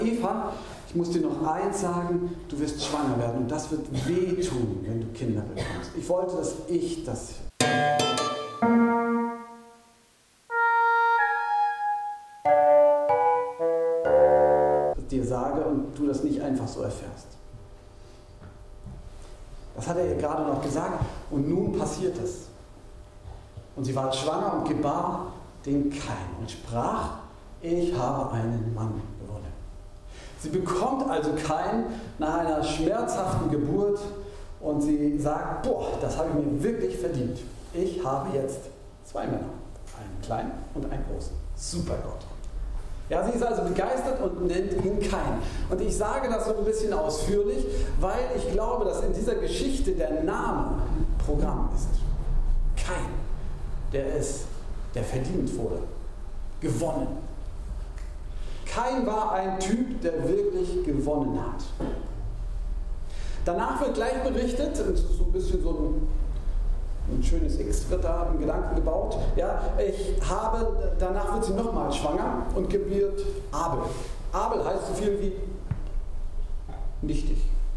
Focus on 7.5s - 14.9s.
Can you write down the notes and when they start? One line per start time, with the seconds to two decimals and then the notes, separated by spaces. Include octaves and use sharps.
7.60 D3
7.99 A4
8.17 D5
8.62 A#3
10.52 A#4
11.19 G#5
12.45 D4 D5 F#5
13.09 B4 G#5
13.60 E3
14.05 D2 C5